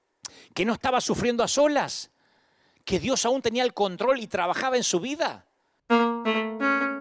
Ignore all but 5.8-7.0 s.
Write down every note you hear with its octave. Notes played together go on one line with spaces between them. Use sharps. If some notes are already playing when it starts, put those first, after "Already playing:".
A#3
A3
C#4